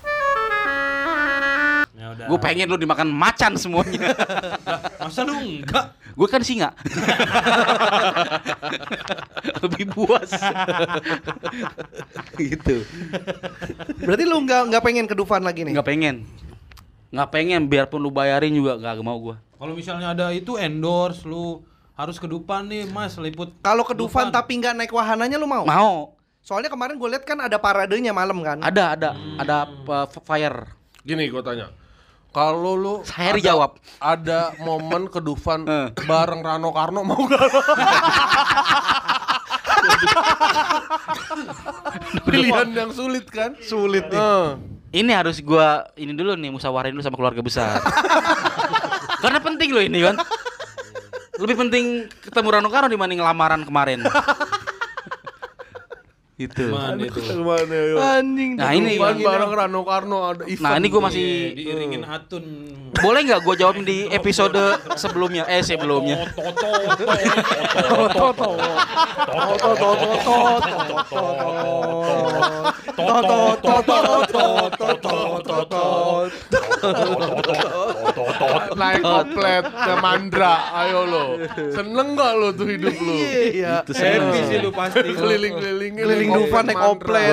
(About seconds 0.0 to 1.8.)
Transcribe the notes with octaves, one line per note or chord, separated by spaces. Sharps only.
D5
C#5
A4
G#4
C#4
E4
D4
C#4
C#4
D4